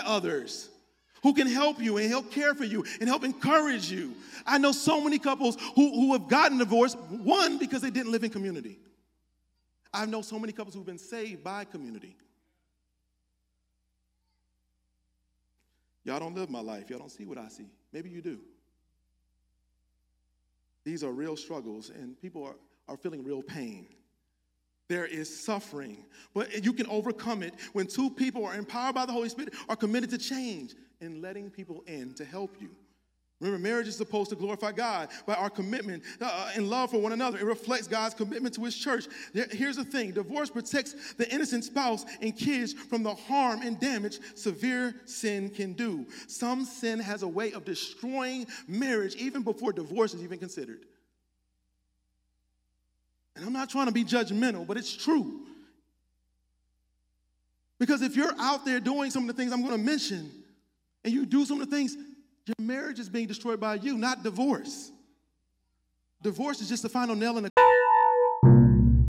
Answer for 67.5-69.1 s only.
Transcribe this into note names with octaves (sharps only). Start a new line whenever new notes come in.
B4 A5 A#5
C2 A#2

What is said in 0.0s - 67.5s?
others who can help you and help care for you and help encourage you. I know so many couples who, who have gotten divorced, one, because they didn't live in community. I know so many couples who've been saved by community. Y'all don't live my life. Y'all don't see what I see. Maybe you do. These are real struggles, and people are, are feeling real pain. there is suffering. But you can overcome it when two people are empowered by the Holy Spirit, are committed to change and letting people in to help you. Remember, marriage is supposed to glorify God by our commitment uh, and love for one another. It reflects God's commitment to His church. Here's the thing divorce protects the innocent spouse and kids from the harm and damage severe sin can do. Some sin has a way of destroying marriage even before divorce is even considered. And I'm not trying to be judgmental, but it's true. Because if you're out there doing some of the things I'm going to mention, and you do some of the things, your marriage is being destroyed by you, not divorce. Divorce is just the final nail in the